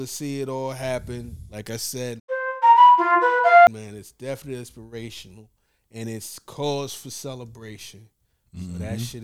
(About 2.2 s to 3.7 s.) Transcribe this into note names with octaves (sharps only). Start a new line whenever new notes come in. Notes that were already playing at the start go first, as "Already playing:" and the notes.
C5
A#5
B5
F4
B4
F5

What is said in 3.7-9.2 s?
man, it's definitely inspirational and it's cause for celebration. So that shit